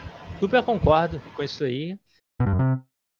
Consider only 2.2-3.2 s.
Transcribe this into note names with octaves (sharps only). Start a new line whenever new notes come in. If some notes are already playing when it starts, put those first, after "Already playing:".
B2
G2
F#2
C3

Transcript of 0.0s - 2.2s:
super concordo com isso aí.